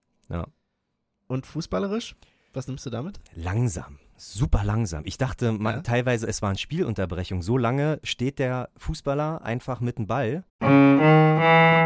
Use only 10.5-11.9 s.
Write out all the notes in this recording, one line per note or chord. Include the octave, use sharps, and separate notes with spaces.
C#3
D#3
E3